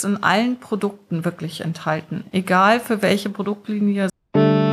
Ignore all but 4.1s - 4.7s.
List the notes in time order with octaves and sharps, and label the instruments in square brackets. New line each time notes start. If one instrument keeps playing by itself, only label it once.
[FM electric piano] D3 G3 D4 A4 [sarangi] A3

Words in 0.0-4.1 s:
in allen Produkten wirklich enthalten. Egal für welche Produktlinie